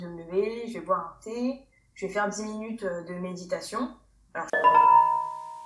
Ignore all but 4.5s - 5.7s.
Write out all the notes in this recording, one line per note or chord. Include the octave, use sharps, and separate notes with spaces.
D#5
B5
A#5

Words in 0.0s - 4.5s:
de me lever, je vais boire un thé, je vais faire 10 minutes de méditation. Alors,